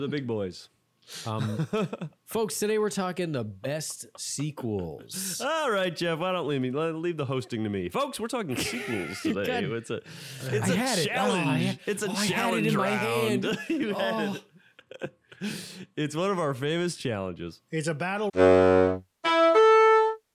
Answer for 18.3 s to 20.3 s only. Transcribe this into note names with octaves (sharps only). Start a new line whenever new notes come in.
F#2
E4
A4